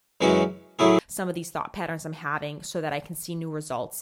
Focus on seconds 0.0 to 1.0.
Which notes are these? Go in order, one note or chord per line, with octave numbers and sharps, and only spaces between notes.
F#2 E3 G#3 C#4 F#4
A2 F#3 A3 E4 G#4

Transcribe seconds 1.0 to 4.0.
some of these thought patterns I'm having so that I can see new results